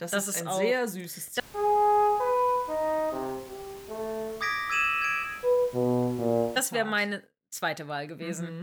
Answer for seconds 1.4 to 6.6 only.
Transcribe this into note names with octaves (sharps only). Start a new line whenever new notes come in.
G#4
B4
D#4
C3
G4
A3
D6 D#6 G#6 A#6 B6 D7
E6 G#6 D#7 E7 F#7
G#6 D7
B4
B2
A#2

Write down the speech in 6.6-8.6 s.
Das wäre meine zweite Wahl gewesen.